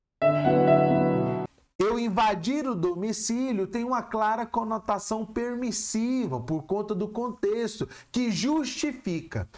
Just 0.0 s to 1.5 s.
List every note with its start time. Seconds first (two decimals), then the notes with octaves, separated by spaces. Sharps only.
0.22 D3 E5
0.45 F#3 B3 E4 B4 F#5
0.67 D3 E5
0.90 F#3 B3 E4 B4
1.13 B2